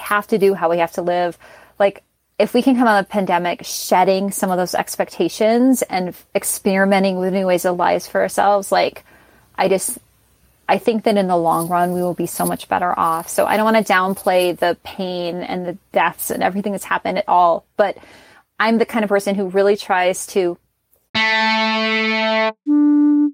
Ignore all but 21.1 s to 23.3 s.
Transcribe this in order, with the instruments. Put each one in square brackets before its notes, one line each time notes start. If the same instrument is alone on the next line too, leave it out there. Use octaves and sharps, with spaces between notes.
[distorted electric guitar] A3
[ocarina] D4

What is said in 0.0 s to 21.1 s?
have to do, how we have to live, like if we can come out of the pandemic shedding some of those expectations and experimenting with new ways of lives for ourselves, like I just I think that in the long run we will be so much better off. So I don't want to downplay the pain and the deaths and everything that's happened at all, but I'm the kind of person who really tries to